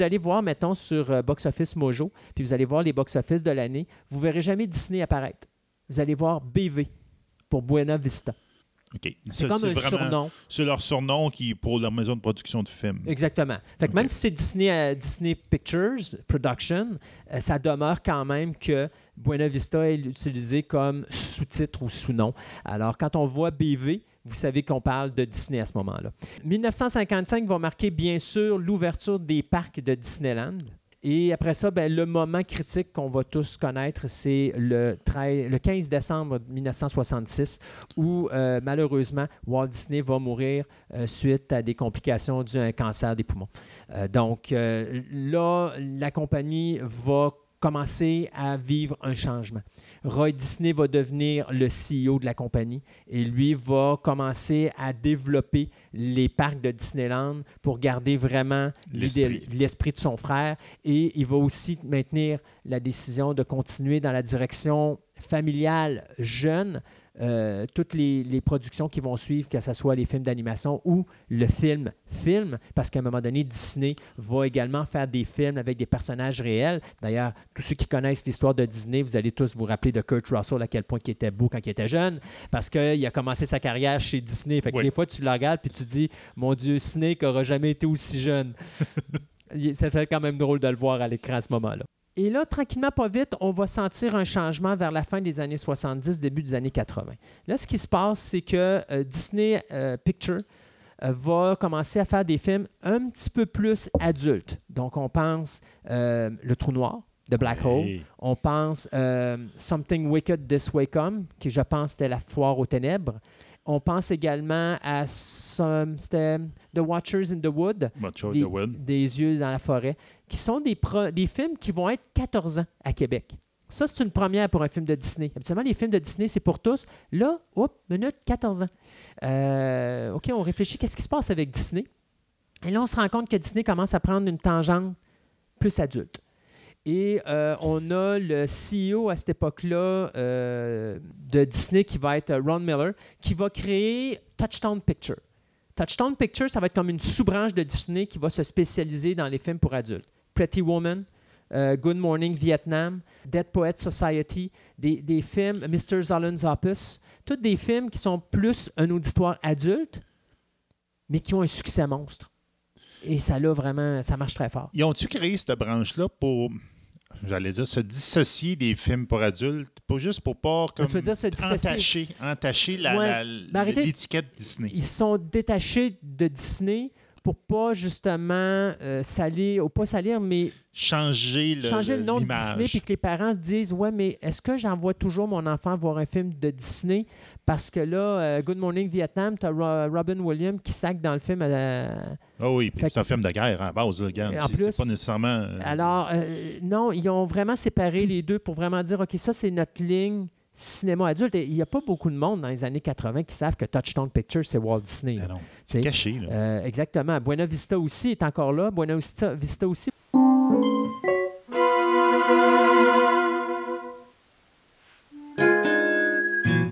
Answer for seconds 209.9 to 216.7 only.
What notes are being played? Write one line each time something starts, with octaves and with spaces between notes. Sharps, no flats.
C4 D4
A3 C#4 B4
C6
F#4 C#5 B6
B3 F4 B4
D4
G#3 F4 B4 G#6
D4 D#4 G#6
A#2 E3 F#3